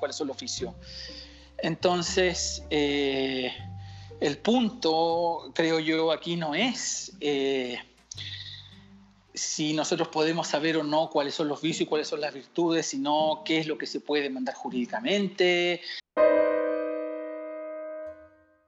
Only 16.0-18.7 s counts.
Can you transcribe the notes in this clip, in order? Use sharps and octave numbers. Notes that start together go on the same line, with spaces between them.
D#4 B4 C5 D5 D#5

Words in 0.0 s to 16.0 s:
cuáles son los oficios. Entonces, eh, el punto, creo yo, aquí no es si nosotros podemos saber o no cuáles son los vicios y cuáles son las virtudes, sino qué es lo que se puede demandar jurídicamente,